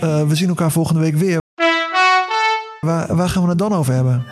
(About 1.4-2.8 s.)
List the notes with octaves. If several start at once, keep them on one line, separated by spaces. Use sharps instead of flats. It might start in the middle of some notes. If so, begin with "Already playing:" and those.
E4
F#4
A4